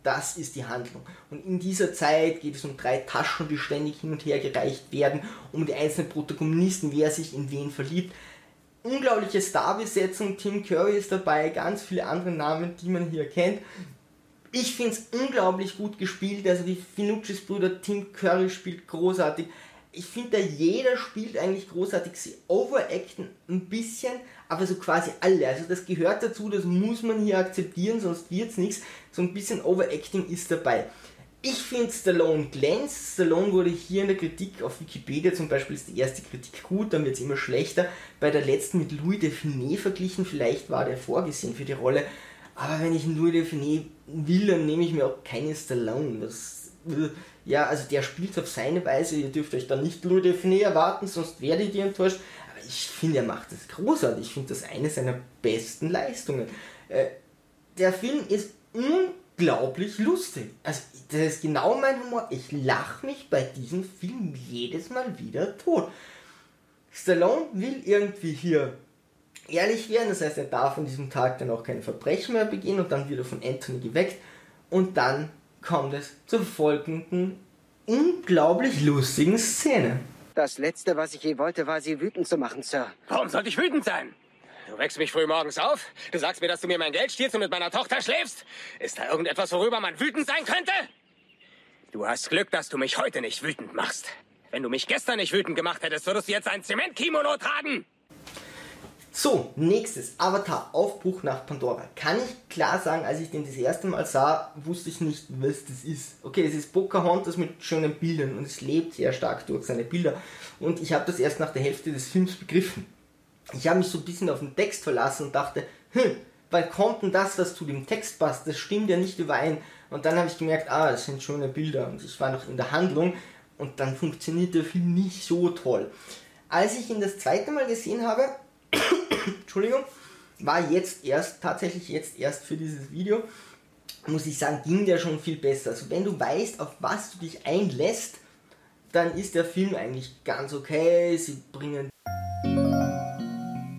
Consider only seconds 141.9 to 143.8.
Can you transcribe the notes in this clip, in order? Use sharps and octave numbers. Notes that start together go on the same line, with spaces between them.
F#2 F5
C#3 F#3 A#3 C#4
C#5
D#5
F5
C3 F#5
F3 A#3
C3